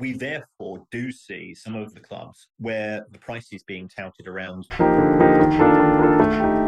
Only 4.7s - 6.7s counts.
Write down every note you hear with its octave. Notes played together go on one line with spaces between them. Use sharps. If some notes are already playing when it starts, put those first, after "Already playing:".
F3 A#3 D#4 G4
D3
F3 A#3 D#4 G4
D#3
A#3 D4 F4 A4
D#3
A#3 D4 F4 A4
A3
D#4 G4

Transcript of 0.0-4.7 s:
We therefore do see some of the clubs where the price is being touted around